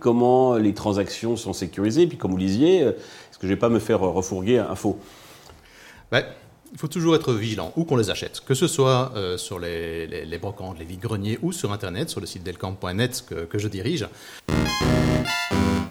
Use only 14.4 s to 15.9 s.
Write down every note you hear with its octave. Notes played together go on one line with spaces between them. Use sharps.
A#1 D#2
G#5 C6
G#1 D#2 B2
F5 A5 B5
E2 G2 G3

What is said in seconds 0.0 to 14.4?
Comment les transactions sont sécurisées? Puis, comme vous lisiez, euh, est-ce que je ne vais pas me faire refourguer un faux? Ben, il faut toujours être vigilant où qu'on les achète, que ce soit sur les, les, brocantes, les vides-greniers ou sur Internet, sur le site delcamp.net que, je dirige